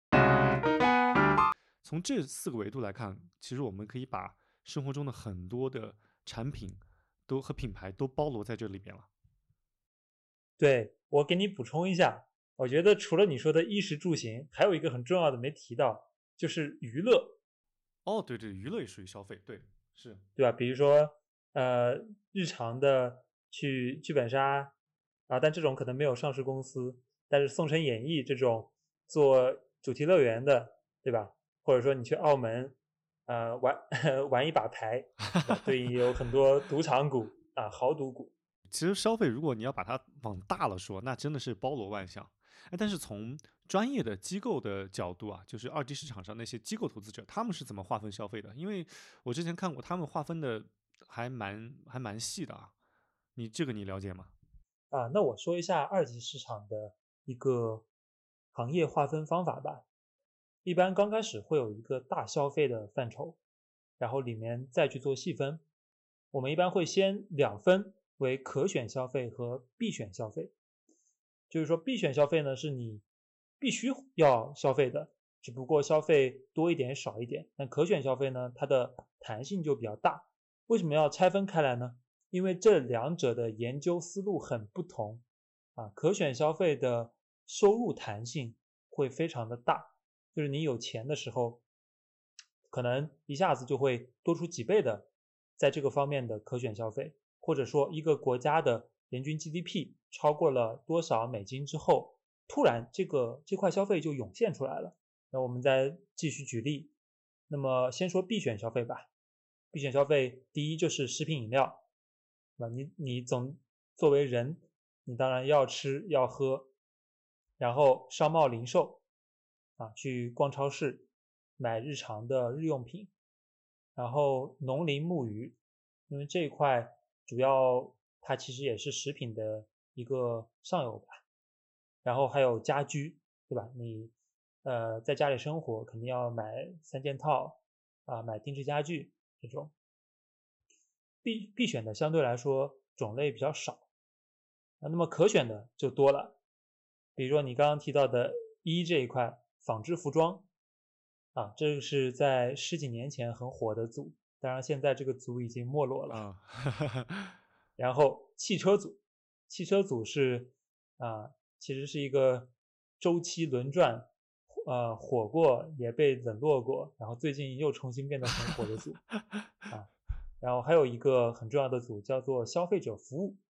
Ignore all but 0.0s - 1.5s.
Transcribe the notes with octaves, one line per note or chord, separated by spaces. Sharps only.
C2 C#3 G#3 F#4 D#5 E7
D#4 A#4
B3 F#5 G#5
D2 G3 D4 F6
A5 C6 D6 D#6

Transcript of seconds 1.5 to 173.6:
从这四个维度来看，其实我们可以把生活中的很多的产品都和品牌都包罗在这里面了。对我给你补充一下，我觉得除了你说的衣食住行，还有一个很重要的没提到，就是娱乐，哦，对对，娱乐也属于消费，对，是对吧？比如说呃，日常的去剧本杀啊，但这种可能没有上市公司，但是宋城演艺这种做主题乐园的，对吧？或者说你去澳门呃玩玩一把牌，对应有很多赌场股啊，豪赌股。其实消费，如果你要把它往大了说，那真的是包罗万象。哎，但是从专业的机构的角度啊，就是二级市场上那些机构投资者，他们是怎么划分消费的？因为我之前看过，他们划分的还蛮还蛮细的啊。你这个你了解吗？啊，那我说一下二级市场的一个行业划分方法吧。一般刚开始会有一个大消费的范畴，然后里面再去做细分。我们一般会先两分。为可选消费和必选消费，就是说必选消费呢是你必须要消费的，只不过消费多一点少一点。那可选消费呢，它的弹性就比较大。为什么要拆分开来呢？因为这两者的研究思路很不同啊，可选消费的收入弹性会非常的大，就是你有钱的时候，可能一下子就会多出几倍的 在这个方面的可选消费，或者说一个国家的人均 GDP 超过了多少美金之后，突然这个这块消费就涌现出来了。那我们再继续举例，那么先说必选消费吧。必选消费第一就是食品饮料，那你你总作为人，你当然要吃要喝，然后商贸零售啊，去逛超市买日常的日用品，然后农林牧渔，因为这一块主要它其实也是食品的一个上游吧，然后还有家居，对吧？你呃在家里生活肯定要买三件套啊，买定制家具。这种必必选的相对来说种类比较少啊，那么可选的就多了。比如说你刚刚提到的一这一块纺织服装啊，这个是在十几年前很火的组，当然现在这个组已经没落了。啊，然后汽车组，汽车组是啊，其实是一个周期轮转。呃，火过也被冷落过，然后最近又重新变得很火的组 啊，然后还有一个很重要的组叫做消费者服务，